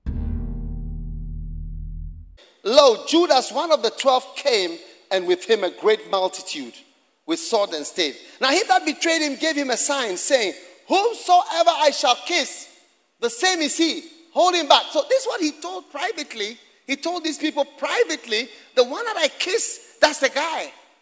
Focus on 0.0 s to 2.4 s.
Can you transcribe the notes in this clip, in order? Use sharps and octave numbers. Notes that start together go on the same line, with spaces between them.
E1 D#2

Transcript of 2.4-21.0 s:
lo, Judas, one of the twelve, came, and with him a great multitude with sword and stave. Now he that betrayed him gave him a sign, saying, Whomsoever I shall kiss, the same is he. Hold him back. So this is what he told privately. He told these people privately, the one that I kiss, that's the guy.